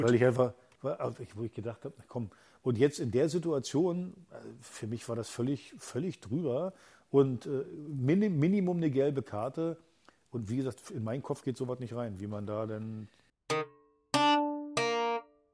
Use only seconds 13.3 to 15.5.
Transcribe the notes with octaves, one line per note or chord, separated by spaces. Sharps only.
D#3
D4
A#3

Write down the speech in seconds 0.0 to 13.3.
Weil ich einfach, wo ich gedacht habe, komm. Und jetzt in der Situation, für mich war das völlig, völlig drüber. Und äh, Minimum eine gelbe Karte. Und wie gesagt, in meinen Kopf geht sowas nicht rein, wie man da dann